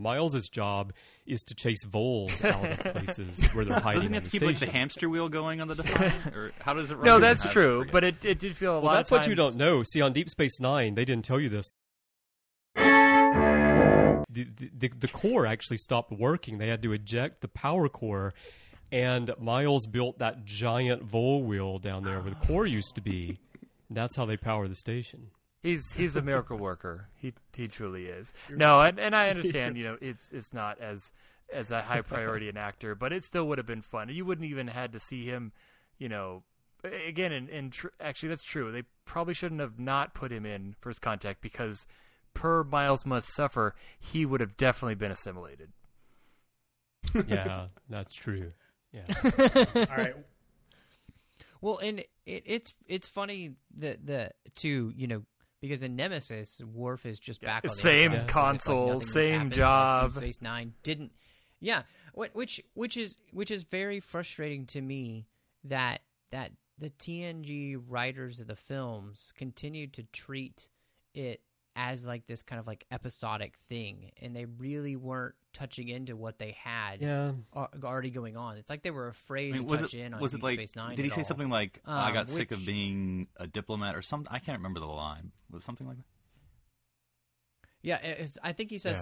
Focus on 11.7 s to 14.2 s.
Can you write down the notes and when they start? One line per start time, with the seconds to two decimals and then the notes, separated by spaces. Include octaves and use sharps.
12.77 C#4 A4
13.32 D2
13.74 G#1